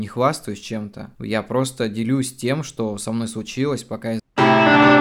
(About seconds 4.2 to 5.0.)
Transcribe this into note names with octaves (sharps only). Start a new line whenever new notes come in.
A2 C3 E4
D3 D4
C3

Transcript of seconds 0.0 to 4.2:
не хвастаюсь чем-то. Я просто делюсь тем, что со мной случилось, пока я